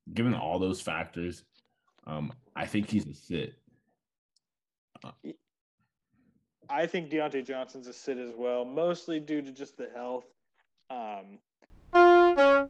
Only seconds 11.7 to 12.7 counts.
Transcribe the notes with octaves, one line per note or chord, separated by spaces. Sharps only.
F4
C#4